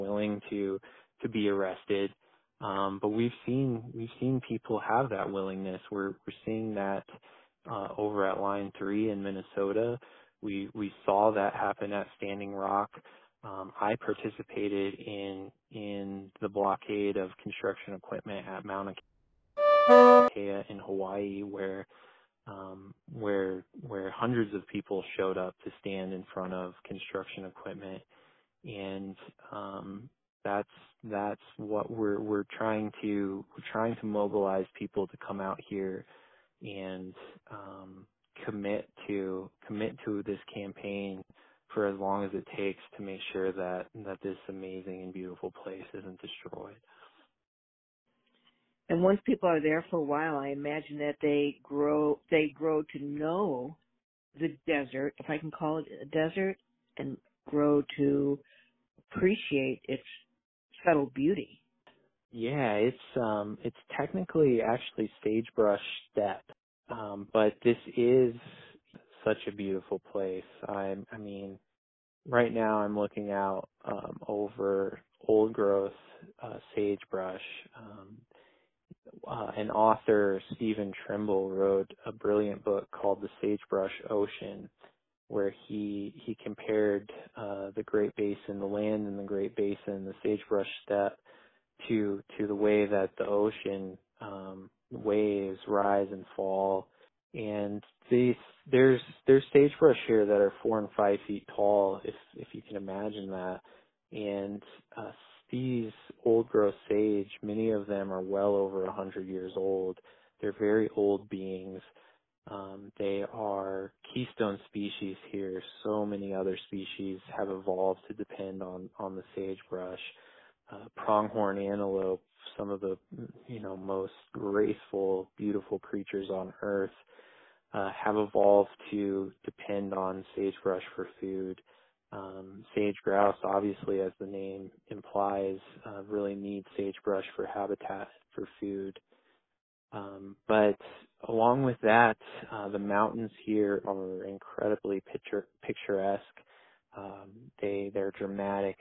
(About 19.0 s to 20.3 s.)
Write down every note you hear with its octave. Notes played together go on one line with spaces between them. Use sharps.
D5
B3